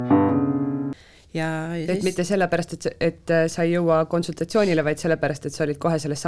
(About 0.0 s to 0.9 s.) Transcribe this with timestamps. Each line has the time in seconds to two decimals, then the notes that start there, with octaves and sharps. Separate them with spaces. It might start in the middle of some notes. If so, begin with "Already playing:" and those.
Already playing: B2
0.10 G2 D3
0.29 C#3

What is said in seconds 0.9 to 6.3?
ja, ja et siis... mitte sellepärast, et, et sa ei jõua konsultatsioonile, vaid sellepärast, et sa olid kohe sellest